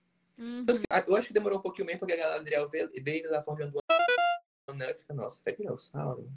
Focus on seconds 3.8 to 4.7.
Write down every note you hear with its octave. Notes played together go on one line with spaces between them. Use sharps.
E5
F5
B4
F5